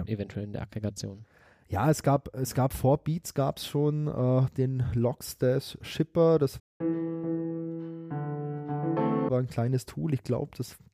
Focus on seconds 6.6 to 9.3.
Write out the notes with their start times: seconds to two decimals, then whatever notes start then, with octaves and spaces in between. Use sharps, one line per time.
6.80 E3
7.23 E3
8.11 D3
8.69 D3
8.82 E3
8.97 A3 C4